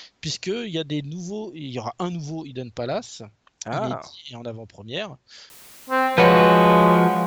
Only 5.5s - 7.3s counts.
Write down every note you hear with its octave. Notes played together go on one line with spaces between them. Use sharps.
C4
F3 G#3 F#4 B4 C#5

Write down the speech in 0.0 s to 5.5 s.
puisqu'il y a des nouveaux, il y aura un nouveau Hidden Palace, Ah, et en avant-première